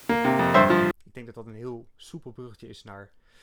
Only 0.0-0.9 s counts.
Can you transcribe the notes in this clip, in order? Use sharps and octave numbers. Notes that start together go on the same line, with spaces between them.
A#3
C3
F2
G2 C5 E5
F3